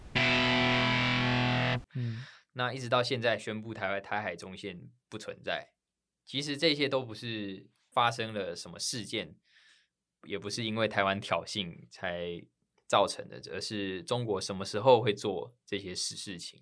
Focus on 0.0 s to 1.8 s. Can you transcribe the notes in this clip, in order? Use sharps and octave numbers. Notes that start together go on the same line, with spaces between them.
B2 E4